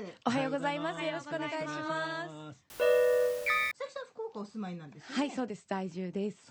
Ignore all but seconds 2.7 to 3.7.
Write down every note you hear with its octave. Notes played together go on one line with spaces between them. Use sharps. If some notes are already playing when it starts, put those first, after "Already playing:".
B4 D5 D#5
D#6 A6 B6 C#7 D7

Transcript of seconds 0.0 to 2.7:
おはようございます。よろしくお願いします。